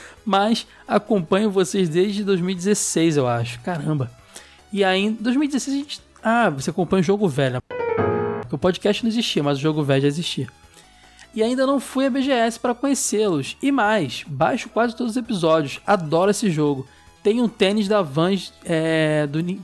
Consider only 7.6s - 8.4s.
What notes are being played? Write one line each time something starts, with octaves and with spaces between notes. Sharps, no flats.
B4
A#4
A4
A2 F3 A#3 G#4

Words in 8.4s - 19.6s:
Porque o podcast não existia, mas o jogo velho já existia. E ainda não fui a BGS para conhecê-los. E mais, baixo quase todos os episódios. Adoro esse jogo. Tem um tênis da Vans é, do,